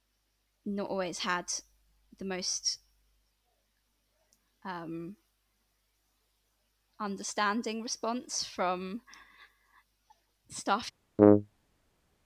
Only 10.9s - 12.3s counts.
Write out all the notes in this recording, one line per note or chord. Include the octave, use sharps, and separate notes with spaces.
G#2